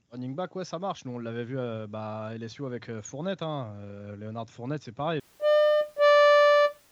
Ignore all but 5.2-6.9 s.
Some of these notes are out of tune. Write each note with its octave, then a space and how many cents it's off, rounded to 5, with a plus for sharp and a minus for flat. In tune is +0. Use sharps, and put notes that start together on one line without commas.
D5 +40
D5 -5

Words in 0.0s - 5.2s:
Running back, ouais, ça marche. Nous, on l'avait vu euh, bah, à LSU avec euh, Fournette. Hein. Euh, Leonard Fournette, c'est pareil.